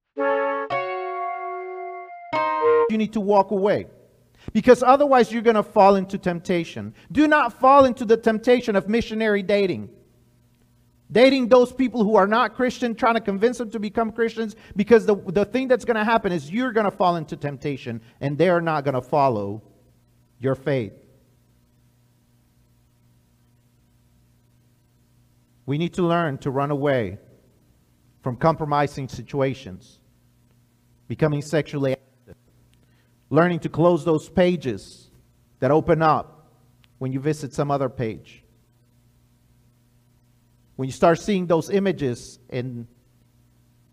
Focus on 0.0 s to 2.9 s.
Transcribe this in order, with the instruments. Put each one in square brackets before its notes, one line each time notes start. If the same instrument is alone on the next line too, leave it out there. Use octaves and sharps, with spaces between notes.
[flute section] C#4 A4 C#5
[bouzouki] F#4 C#5 [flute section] F5
[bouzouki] D#4 C5 [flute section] D#5
[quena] A#4 [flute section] A#5 C6